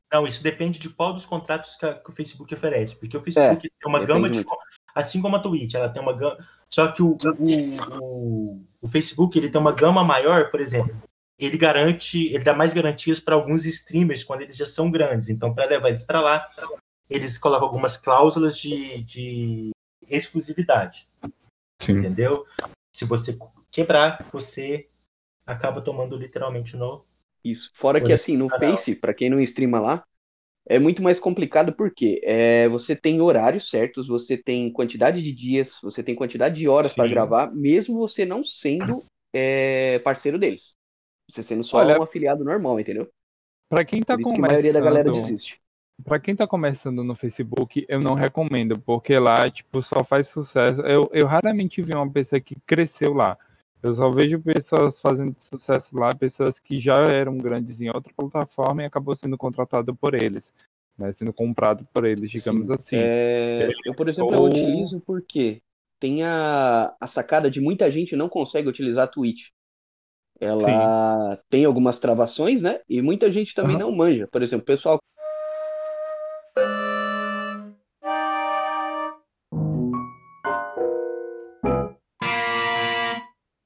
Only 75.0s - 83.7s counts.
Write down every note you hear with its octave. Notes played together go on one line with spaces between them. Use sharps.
D#5
G#3 C5 D5 E6
D#4 D5 G5
D#2 G#2
B2
C#6
G#4 D5 F5 A#5 C6 F#6
F4 A#4 B4 D#5 F#5
C2 F3 G#4 B4 E6 D7
A#3 F4 B5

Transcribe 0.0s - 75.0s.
Não, isso depende de qual dos contratos que, a- que o Facebook oferece. Porque o Facebook tem uma gama de. Assim como a Twitch, ela tem uma gama. Só que o, o, o, o Facebook ele tem uma gama maior, por exemplo. Ele garante, ele dá mais garantias para alguns streamers quando eles já são grandes. Então, para levar eles para lá, eles colocam algumas cláusulas de, de exclusividade. Sim. Entendeu? Se você quebrar, você acaba tomando literalmente no. Isso. Fora que assim, no canal. Face, pra quem não streama lá, é muito mais complicado porque é, você tem horários certos, você tem quantidade de dias, você tem quantidade de horas Sim. gravar, mesmo você não sendo é, parceiro deles. Você sendo só Olha, um afiliado normal, entendeu? Pra quem tá que a maioria da galera começando, desiste. Pra quem tá começando no Facebook, eu não recomendo, porque lá, tipo, só faz sucesso. Eu, eu raramente vi uma pessoa que cresceu lá. Eu só vejo pessoas fazendo sucesso lá, pessoas que já eram grandes em outra plataforma e acabou sendo contratado por eles, né? Sendo comprado por eles, digamos Sim. assim. É, eu, por exemplo, eu Ou- utilizo porque tem a, a sacada de muita gente não consegue utilizar a Twitch. Ela tem algumas travações, né? E muita gente também Aham. não manja. Por exemplo, o pessoal